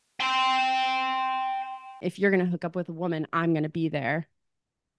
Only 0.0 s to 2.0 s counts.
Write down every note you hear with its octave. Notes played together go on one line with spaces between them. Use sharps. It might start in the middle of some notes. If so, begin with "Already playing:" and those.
G5 C6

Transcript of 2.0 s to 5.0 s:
If you're going to hook up with a woman i'm going to be there.